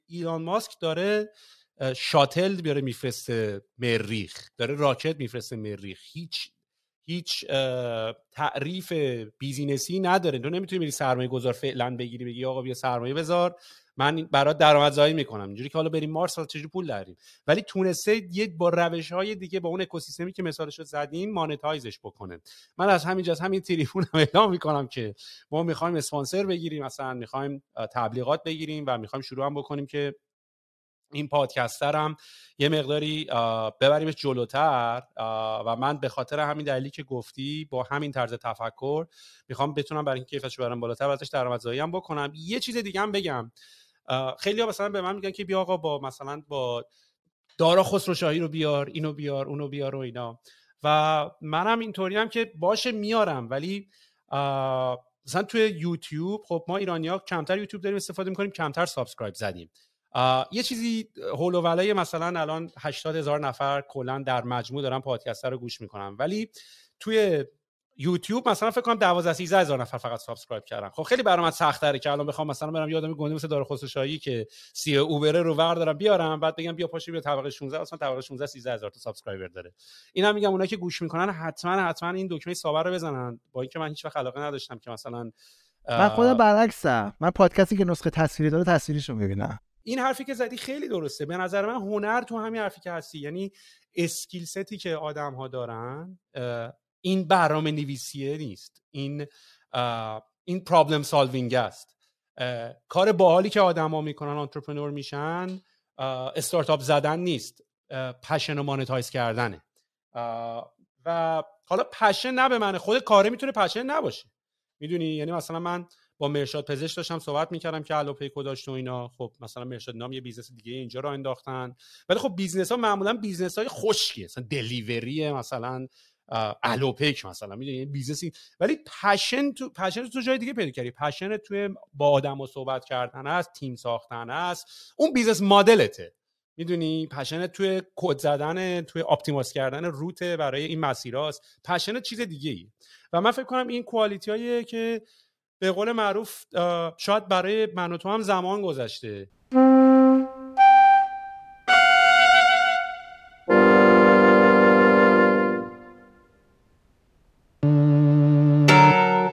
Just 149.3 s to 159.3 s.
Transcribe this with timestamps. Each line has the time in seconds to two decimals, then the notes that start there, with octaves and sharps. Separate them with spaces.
149.54 C4
150.59 G5
151.68 F5 F#5
153.49 G2 A#2 F3 G3 B3 F4
157.63 D3
158.68 F#3 A4 A#4